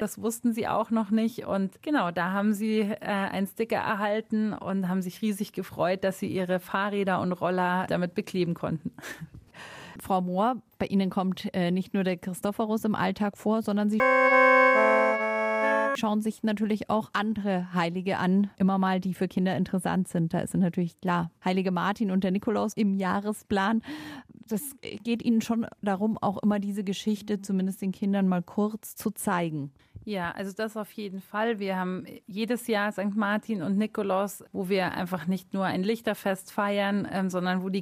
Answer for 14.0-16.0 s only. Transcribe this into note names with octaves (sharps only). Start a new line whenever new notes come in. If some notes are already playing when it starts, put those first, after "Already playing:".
Already playing: C4 C#5
C4
A3
A3
C#4 A4